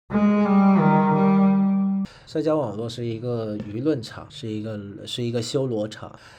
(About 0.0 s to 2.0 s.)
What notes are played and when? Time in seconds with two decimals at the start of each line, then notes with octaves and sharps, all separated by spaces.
0.11 G#3
0.45 G3
0.79 D#3
1.15 G3